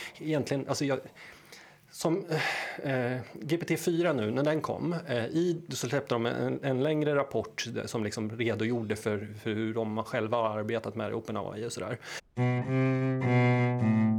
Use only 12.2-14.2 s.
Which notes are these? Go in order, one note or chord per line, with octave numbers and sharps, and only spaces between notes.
B2
C3
B2
A2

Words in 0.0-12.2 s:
egentligen, alltså jag, som eh, eh GPT-4 nu, när den kom, eh, i, så släppte de en, en längre rapport som liksom redogjorde för, för hur de själva har arbetat med OpenAI och sådär.